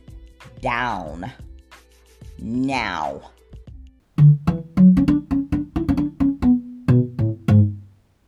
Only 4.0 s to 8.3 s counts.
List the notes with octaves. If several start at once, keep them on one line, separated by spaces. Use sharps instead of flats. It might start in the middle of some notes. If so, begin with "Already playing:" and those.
D3
E3
F#3
C#4
D4
C#4
D4
E4
C#4
D4
C#4
B3
B2
A2
G#2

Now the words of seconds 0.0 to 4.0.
down now